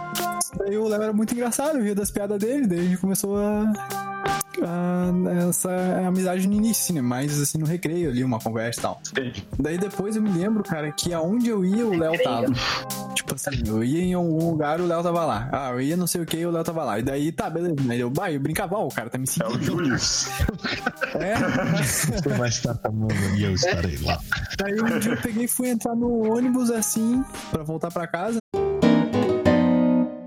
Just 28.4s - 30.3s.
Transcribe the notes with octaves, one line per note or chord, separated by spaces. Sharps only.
D2 G4
E3 A#3 C4 D4 D#4 A#4
A2 G#3 B3
D#4 F#4
F3 B3 D#4 C5 D5 D#5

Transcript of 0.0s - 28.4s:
Daí o Léo era muito engraçado, ria das piadas dele, daí a gente começou a. a- essa amizade no início, né? Mais assim no recreio ali, uma conversa e tal. Daí depois eu me lembro, cara, que aonde eu ia, o Léo tava. Tipo assim, eu ia em algum lugar, o Léo tava lá. Ah, eu ia não sei o que, o Léo tava lá. E daí, tá, beleza. Daí eu, bah, eu brincava, ó, o cara tá me É seguindo. o Julius. É. Você vai estar tomando e eu estarei lá. Daí um dia eu peguei e fui entrar no ônibus assim, pra voltar pra casa,